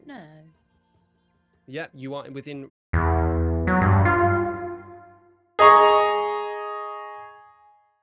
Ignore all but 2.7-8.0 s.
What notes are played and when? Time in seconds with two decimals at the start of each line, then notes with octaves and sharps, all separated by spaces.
2.93 E2
3.67 F#3
3.82 G2
4.05 F4
5.59 G#4 D#5 A#5 C#6